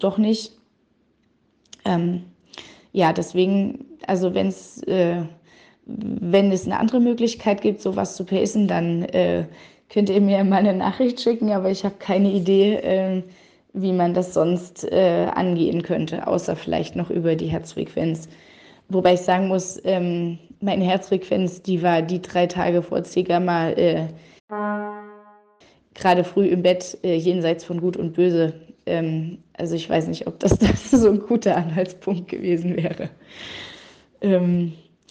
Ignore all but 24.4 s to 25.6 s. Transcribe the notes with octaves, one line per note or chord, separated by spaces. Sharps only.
G#3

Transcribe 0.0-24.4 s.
doch nicht. Ähm, ja, deswegen, also wenn es äh, wenn es eine andere Möglichkeit gibt, sowas zu pacen, dann äh, könnt ihr mir mal eine Nachricht schicken, aber ich habe keine Idee, äh, wie man das sonst äh, angehen könnte, außer vielleicht noch über die Herzfrequenz. Wobei ich sagen muss, ähm, meine Herzfrequenz, die war die drei Tage vor C-Gamma äh,